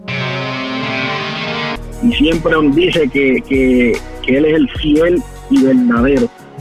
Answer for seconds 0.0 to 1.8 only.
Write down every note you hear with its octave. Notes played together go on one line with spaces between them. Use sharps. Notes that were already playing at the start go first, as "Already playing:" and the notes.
Already playing: F#3 G#3
C3
G3 A3
C#3
C3
D3
D#3 G#3 A#3
D#3
D#3
D3